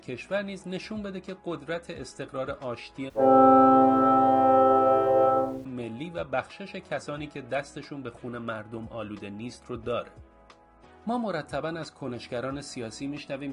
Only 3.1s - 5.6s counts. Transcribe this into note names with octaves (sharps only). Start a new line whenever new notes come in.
A2 C3 C4